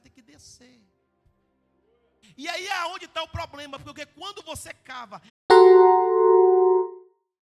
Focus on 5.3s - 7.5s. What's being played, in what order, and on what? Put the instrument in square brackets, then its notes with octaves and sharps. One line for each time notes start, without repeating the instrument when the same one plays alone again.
[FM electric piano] F#4 G4 A4 F#5 A#5 C6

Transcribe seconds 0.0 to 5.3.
ter que descer. E aí é onde está o problema, porque quando você cava,